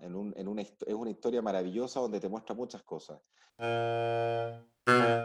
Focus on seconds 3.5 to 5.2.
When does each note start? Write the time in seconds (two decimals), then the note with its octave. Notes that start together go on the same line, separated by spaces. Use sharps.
3.61 A#2
4.87 B2
5.00 A#2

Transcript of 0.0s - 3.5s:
En, una, es una historia maravillosa donde te muestra muchas cosas.